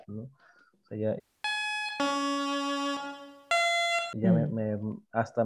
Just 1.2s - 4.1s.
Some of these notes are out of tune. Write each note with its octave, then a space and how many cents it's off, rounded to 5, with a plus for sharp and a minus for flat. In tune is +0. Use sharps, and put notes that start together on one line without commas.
G#5 +30
C#4 +25
F5 -35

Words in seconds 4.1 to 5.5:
ya me, mm. hasta